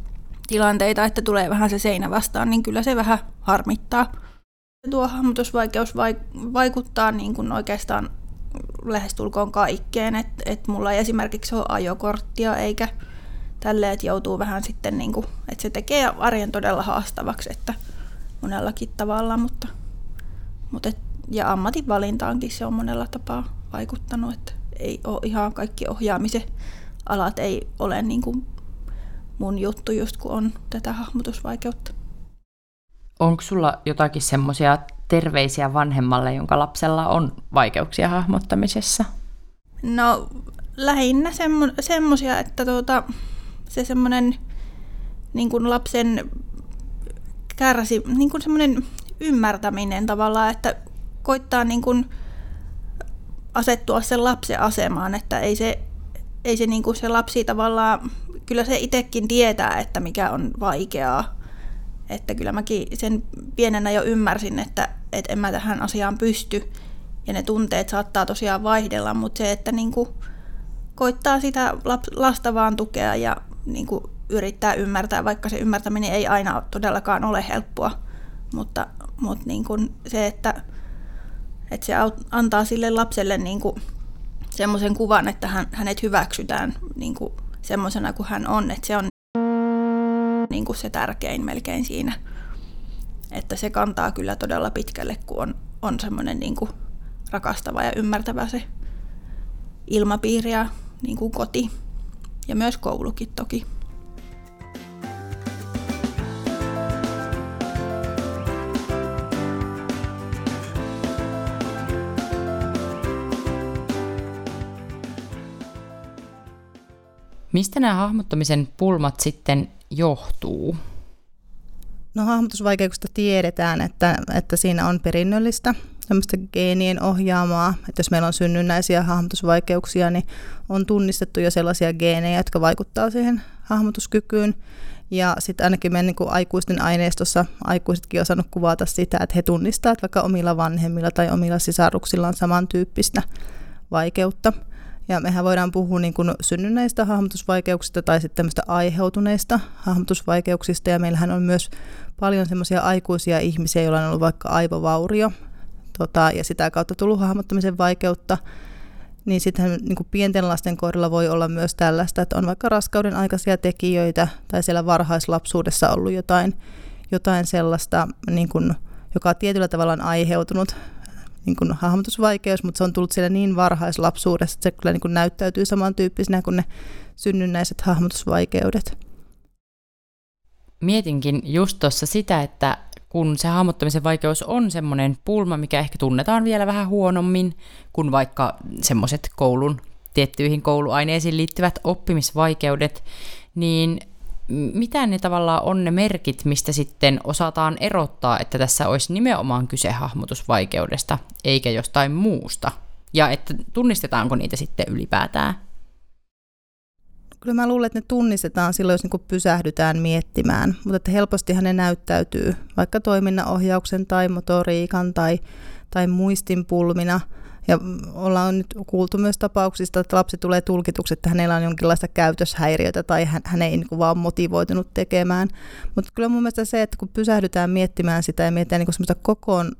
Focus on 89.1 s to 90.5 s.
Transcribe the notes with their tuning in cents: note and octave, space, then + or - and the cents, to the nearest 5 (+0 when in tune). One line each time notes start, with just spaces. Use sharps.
A#3 -5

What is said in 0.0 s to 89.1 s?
tilanteita, että tulee vähän se seinä vastaan, niin kyllä se vähän harmittaa. Tuo hahmotusvaikeus vaikuttaa niin kuin oikeastaan lähestulkoon kaikkeen, että et mulla ei esimerkiksi ole ajokorttia eikä tälleen, että joutuu vähän sitten, niin kuin, että se tekee arjen todella haastavaksi, että monellakin tavalla, mutta, mutta et, ja ammatinvalintaankin se on monella tapaa vaikuttanut, että ei ole ihan kaikki ohjaamisen alat ei ole niin kuin mun juttu just kun on tätä hahmotusvaikeutta. Onko sulla jotakin semmoisia terveisiä vanhemmalle, jonka lapsella on vaikeuksia hahmottamisessa? No lähinnä semmo- semmoisia, että tuota, se semmoinen niin kuin lapsen kärsi, niin kuin semmoinen ymmärtäminen tavallaan, että koittaa niin kuin asettua sen lapsen asemaan, että ei se, ei se, niin kuin se lapsi tavallaan, kyllä se itsekin tietää, että mikä on vaikeaa, että kyllä mäkin sen pienenä jo ymmärsin, että, että en mä tähän asiaan pysty. Ja ne tunteet saattaa tosiaan vaihdella, mutta se, että niin kuin koittaa sitä lasta vaan tukea ja niin kuin yrittää ymmärtää, vaikka se ymmärtäminen ei aina todellakaan ole helppoa. Mutta, mutta niin kuin se, että, että se antaa sille lapselle niin semmoisen kuvan, että hän, hänet hyväksytään niin kuin semmoisena kuin hän on, että se on